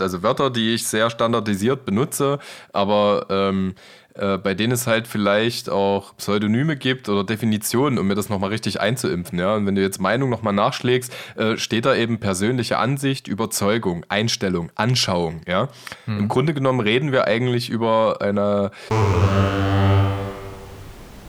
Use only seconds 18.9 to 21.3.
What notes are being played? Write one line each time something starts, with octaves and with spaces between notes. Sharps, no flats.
A2
G2
F2
G2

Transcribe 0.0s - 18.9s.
Also Wörter, die ich sehr standardisiert benutze, aber ähm, äh, bei denen es halt vielleicht auch Pseudonyme gibt oder Definitionen, um mir das nochmal richtig einzuimpfen. Ja? Und wenn du jetzt Meinung nochmal nachschlägst, äh, steht da eben persönliche Ansicht, Überzeugung, Einstellung, Anschauung. Ja? Hm. Im Grunde genommen reden wir eigentlich über eine